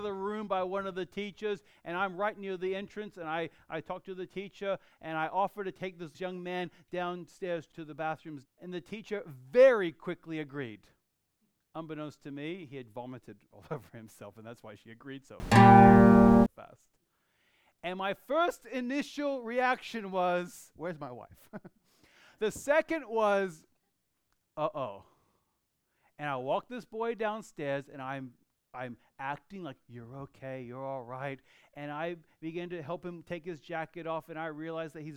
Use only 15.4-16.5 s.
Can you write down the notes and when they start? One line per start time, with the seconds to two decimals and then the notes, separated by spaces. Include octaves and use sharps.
15.51 A#2 G3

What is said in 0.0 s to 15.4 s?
of the room by one of the teachers. And I'm right near the entrance, and I, I talk to the teacher, and I offer to take this young man downstairs to the bathrooms. And the teacher very quickly agreed. Unbeknownst to me, he had vomited all over himself, and that's why she agreed so